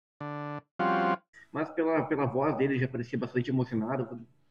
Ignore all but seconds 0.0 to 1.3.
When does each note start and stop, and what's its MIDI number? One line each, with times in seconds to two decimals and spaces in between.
0.21 0.58 50
0.79 1.14 53
0.79 1.14 55
0.79 1.14 60
0.79 1.14 61
0.79 1.14 65
0.79 1.14 66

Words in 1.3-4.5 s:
mas pela, pela voz dele já parecia bastante emocionado.